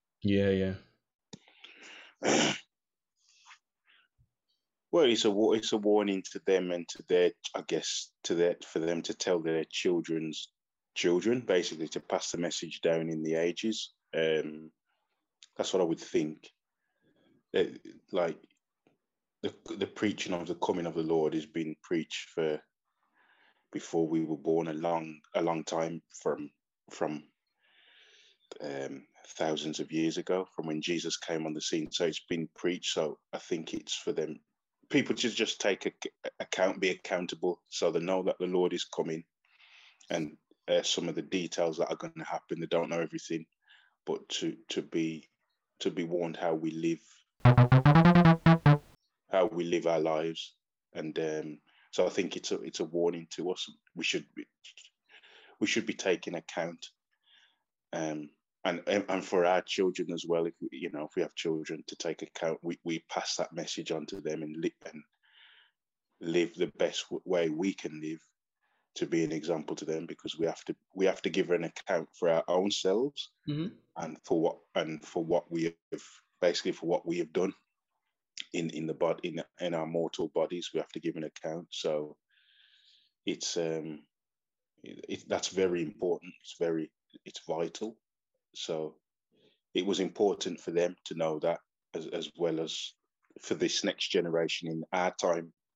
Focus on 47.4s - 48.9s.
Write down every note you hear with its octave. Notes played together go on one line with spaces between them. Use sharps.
B2
B2
C3
D3
E3
F3
F3
E3
E3
D3